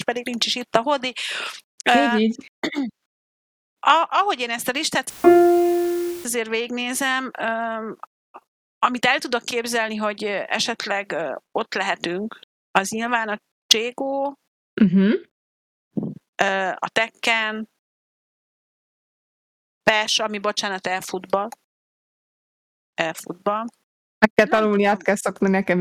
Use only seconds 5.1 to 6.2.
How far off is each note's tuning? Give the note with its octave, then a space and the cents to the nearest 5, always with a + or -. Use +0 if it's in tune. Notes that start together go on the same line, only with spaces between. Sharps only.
F4 -5